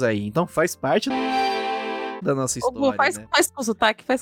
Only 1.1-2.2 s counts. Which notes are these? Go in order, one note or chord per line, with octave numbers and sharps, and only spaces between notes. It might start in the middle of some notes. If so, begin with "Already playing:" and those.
Already playing: A3 C4 E4 G4
G5